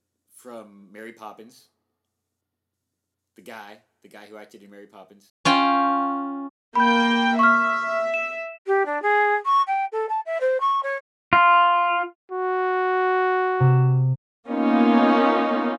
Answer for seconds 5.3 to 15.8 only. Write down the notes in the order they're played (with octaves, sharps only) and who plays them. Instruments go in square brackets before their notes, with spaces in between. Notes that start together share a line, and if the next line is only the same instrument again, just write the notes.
[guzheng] C#4 F4 G5
[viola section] A#3 G5 [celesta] B5 G6
[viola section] E5 [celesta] C#6 F6
[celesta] E7
[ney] G4
D4
G#4
C#6
G5
A4
A5
E5
C5
C#6
C#5
[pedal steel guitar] F4
[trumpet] F#4
[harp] C3 E7
[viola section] A#3 B3 C#4 D#4 F4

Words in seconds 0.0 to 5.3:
From Mary Poppins. The guy, the guy who acted in Mary Poppins.